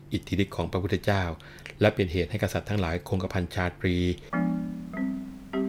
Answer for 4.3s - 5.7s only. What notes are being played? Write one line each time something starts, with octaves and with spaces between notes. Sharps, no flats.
F3 G#3 B3 D4
G3 C4
G3 C4 G4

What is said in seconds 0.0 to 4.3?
อิทธิฤทธิ์ของพระพุทธเจ้าและเป็นเหตุให้กษัตริย์ทั้งหลายคงกระพันชาตรี